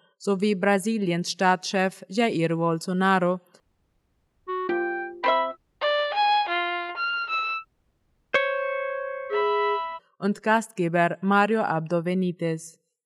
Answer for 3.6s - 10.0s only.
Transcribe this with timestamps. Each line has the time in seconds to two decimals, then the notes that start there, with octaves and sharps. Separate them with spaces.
4.48 F#4
4.69 F4 G4 G5
5.24 C4 C5 E5 B5
5.81 D5
6.14 G#5
6.49 F4
6.97 F6
7.30 E6
8.34 C5 C#5
9.30 G#4 E5 B5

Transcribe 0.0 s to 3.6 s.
sowie Brasiliens Staatschef Jair Bolsonaro